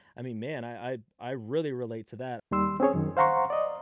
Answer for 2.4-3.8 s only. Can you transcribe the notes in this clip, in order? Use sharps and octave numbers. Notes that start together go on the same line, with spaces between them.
D#2 D#3 G3 C6 E6
C4 C#4 G#4 C#5
F#2 D#3
C5 F5 F#5 A#5 C6 C#6
D5 D#5